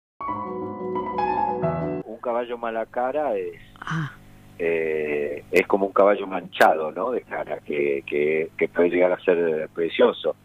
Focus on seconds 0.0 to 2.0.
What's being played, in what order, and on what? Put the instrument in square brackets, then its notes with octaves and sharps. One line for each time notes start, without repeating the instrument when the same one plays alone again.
[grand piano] C#6
G#2 B5
F#3 B3
G#2
F#3 B3
G#2 B5
B5
F#3 B3
G#5
G#2 A5
G#5
F#3 B3
E2 E5
D3 F#3 B3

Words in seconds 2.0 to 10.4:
un caballo mala cara es Ah, eh, es como un caballo manchado, ¿no? De cara, que, que, que puede llegar a ser precioso,